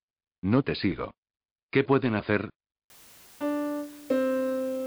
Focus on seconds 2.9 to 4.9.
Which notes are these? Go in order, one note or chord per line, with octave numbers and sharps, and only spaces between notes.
D4
C4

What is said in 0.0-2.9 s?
No te sigo. ¿Qué pueden hacer?